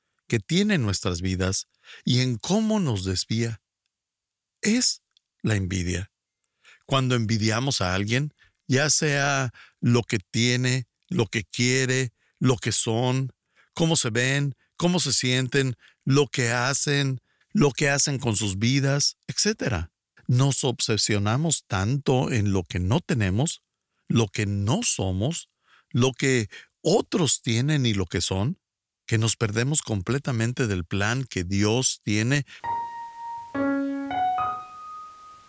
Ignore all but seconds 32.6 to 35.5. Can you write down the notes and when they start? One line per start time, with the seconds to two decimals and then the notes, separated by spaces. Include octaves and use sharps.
32.64 A#5
33.55 C#4
34.11 F#5
34.38 D#6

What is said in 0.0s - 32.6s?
que tiene en nuestras vidas y en cómo nos desvía. Es la envidia. cuando envidiamos a alguien, ya sea lo que tiene, lo que quiere, lo que son, cómo se ven, cómo se sienten, lo que hacen, lo que hacen con sus vidas, etc. Nos obsesionamos tanto en lo que no tenemos, lo que no somos, lo que otros tienen y lo que son, que nos perdemos completamente del plan que Dios tiene